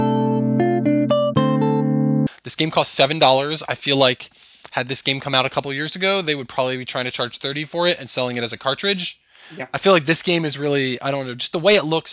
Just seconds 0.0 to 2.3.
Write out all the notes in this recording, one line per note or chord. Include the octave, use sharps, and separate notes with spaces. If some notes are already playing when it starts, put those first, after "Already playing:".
Already playing: C3 A3 D4 A4
F4
D4
D5
D3 A3 C4 C5
A4